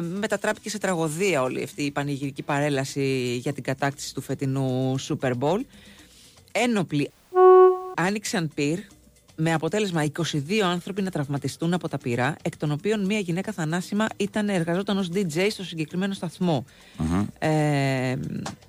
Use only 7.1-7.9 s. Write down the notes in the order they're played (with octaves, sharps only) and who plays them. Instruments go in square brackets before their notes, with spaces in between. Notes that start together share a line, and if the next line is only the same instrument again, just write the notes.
[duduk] F#4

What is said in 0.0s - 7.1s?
μετατράπηκε σε τραγωδία όλη αυτή η πανηγυρική παρέλαση για την κατάκτηση του φετινού Super Bowl. Ένοπλοι